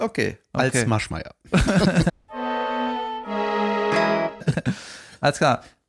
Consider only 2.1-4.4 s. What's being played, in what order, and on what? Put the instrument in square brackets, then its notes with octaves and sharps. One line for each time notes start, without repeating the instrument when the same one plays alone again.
[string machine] B3 [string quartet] A4 [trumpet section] C5 C#5 D#5
[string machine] G#3 G#4 E5 [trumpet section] C#4 D#5 [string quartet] A#4
[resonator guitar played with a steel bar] E3 F#3 E4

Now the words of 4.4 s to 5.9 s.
Alles klar.